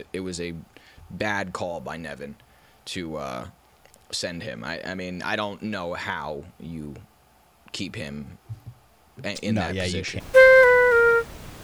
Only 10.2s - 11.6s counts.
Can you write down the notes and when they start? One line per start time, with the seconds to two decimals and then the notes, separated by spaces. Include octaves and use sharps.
10.34 C5
10.63 B4
10.92 A#4